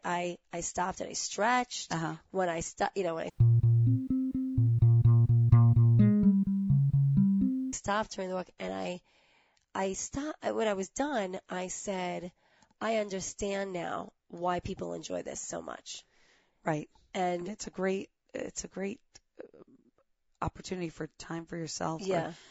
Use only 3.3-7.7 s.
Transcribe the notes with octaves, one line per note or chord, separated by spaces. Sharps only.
A#2
A#2
C4
C4
C4
A#2
A#2
A#2
A#2
A#2
A#2
G#3
G3
G3
C#3
C#3
G3
C4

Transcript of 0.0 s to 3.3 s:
I I, I stopped and I stretched uh-huh when I stopped, you know, when I